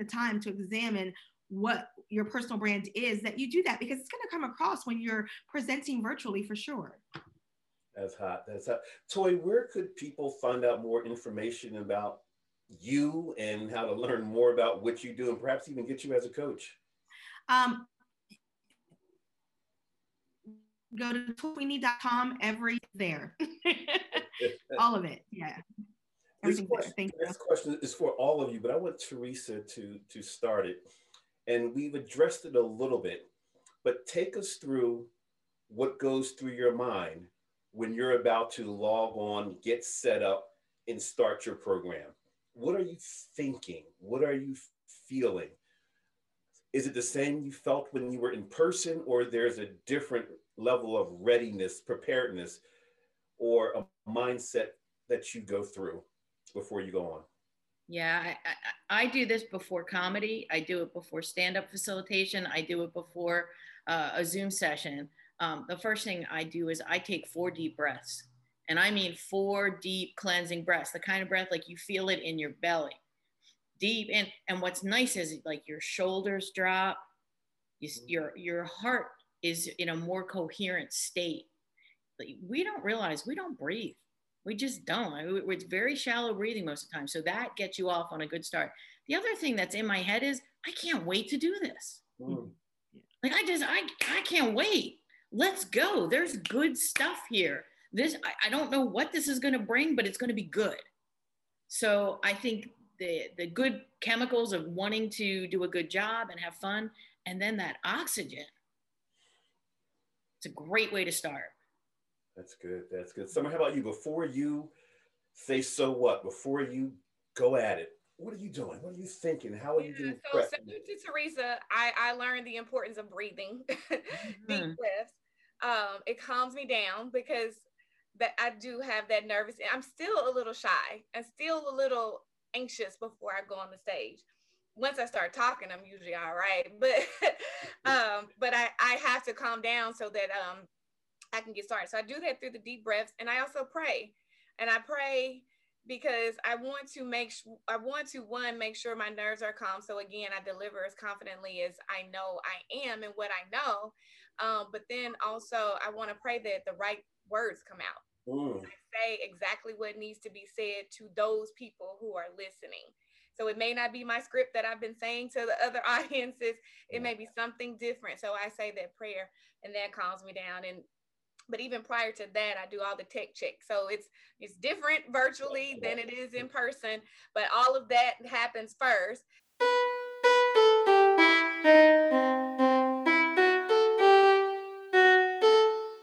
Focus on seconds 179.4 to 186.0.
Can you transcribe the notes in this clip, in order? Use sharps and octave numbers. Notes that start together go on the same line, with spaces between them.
B4
B4
A4
G4
E4
D#4
C4
C4
E4
F#4
A4
G4
F#4
A4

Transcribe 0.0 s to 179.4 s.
the time to examine what your personal brand is, that you do that because it's going to come across when you're presenting virtually for sure. That's hot. That's hot. Toi, where could people find out more information about you and how to learn more about what you do and perhaps even get you as a coach? Um, go to toisweeney.com every there. all of it. Yeah. This question, this question is for all of you, but I want Theresa to, to start it. And we've addressed it a little bit, but take us through what goes through your mind when you're about to log on, get set up, and start your program. What are you thinking? What are you feeling? Is it the same you felt when you were in person, or there's a different level of readiness, preparedness, or a mindset that you go through before you go on? Yeah, I, I, I, do this before comedy. I do it before stand up facilitation. I do it before uh, a Zoom session. Um, the first thing I do is I take four deep breaths. And I mean four deep cleansing breaths, the kind of breath like you feel it in your belly. Deep and and what's nice is like your shoulders drop, you, your your heart is in a more coherent state. We don't realize we don't breathe. We just don't. It's very shallow breathing most of the time. So that gets you off on a good start. The other thing that's in my head is I can't wait to do this. Mm. Like I just I I can't wait. Let's go. There's good stuff here this I, I don't know what this is going to bring, but it's going to be good. So I think the the good chemicals of wanting to do a good job and have fun, and then that oxygen. It's a great way to start. That's good. That's good. Summer, how about you? Before you say so what, before you go at it, what are you doing? What are you thinking? How are you doing? So, so to Theresa, I, I learned the importance of breathing, mm-hmm. deep breaths. Um, it calms me down because that I do have that nervous. I'm still a little shy and still a little anxious before I go on the stage. Once I start talking, I'm usually all right. But um, but I, I have to calm down so that um I can get started. So I do that through the deep breaths and I also pray. And I pray because I want to make sure I want to one make sure my nerves are calm. So again, I deliver as confidently as I know I am and what I know. Um, but then also I want to pray that the right words come out. Mm. say exactly what needs to be said to those people who are listening. So it may not be my script that I've been saying to the other audiences. It may be something different. So I say that prayer and that calms me down. And but even prior to that, I do all the tech checks. So it's it's different virtually than it is in person. But all of that happens first,